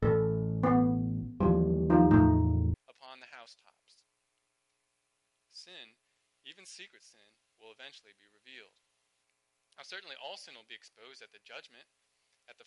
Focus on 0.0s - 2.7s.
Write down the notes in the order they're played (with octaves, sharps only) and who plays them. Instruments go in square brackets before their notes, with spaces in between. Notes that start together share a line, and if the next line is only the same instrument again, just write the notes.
[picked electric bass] A1 [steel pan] A4
[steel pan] B3
[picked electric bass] D#2 E3 G3 [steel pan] F3
[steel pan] F3 D#4 F4
[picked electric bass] E2 A2 [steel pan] A3 D#4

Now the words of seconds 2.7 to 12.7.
upon the housetops. Sin, even secret sin, will eventually be revealed. Now, certainly all sin will be exposed at the judgment, at the